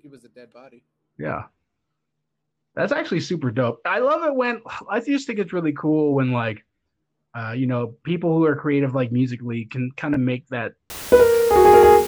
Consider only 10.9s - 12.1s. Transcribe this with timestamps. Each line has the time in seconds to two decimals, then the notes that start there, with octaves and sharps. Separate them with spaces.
11.12 B4
11.19 A#4
11.51 G#4
11.56 F#4
11.65 G#4
11.73 A#4
11.83 G#4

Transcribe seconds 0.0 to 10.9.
he was a dead body. Yeah. That's actually super dope. I love it when I just think it's really cool when like uh, you know, people who are creative like musically can kind of make that